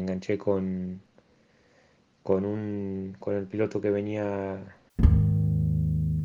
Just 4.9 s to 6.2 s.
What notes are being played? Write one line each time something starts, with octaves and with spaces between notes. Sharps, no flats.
D#2 G#2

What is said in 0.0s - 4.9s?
enganché con, con, un, con el piloto que venía